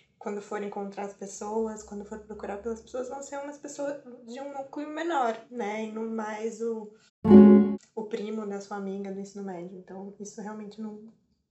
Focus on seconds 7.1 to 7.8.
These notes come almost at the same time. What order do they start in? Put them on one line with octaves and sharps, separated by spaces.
A3 G#3 F#4 D4 C#4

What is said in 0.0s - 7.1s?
quando for encontrar as pessoas, quando for procurar pelas pessoas, vão ser umas pessoas de um núcleo menor, né? E não mais o,